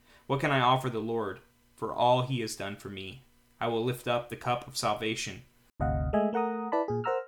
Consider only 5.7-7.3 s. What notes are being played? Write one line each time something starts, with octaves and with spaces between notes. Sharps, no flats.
G1 D2 C3 D#5 F5 F#5
G#3 A3 D#5 E5 G#5
A3 A#4 F#5 A#5 D#6
E4 B4 D5 A5 B5
A#2 G#4
A#4 C5 F#5 A#5 E6 F6